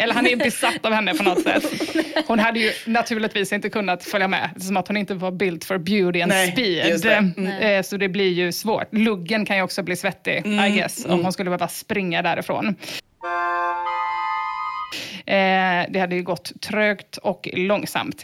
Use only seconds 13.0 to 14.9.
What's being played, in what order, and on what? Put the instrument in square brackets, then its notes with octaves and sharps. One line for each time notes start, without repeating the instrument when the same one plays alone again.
[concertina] F4 C5 D6 [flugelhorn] A5
[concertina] B5 C6 [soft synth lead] D#6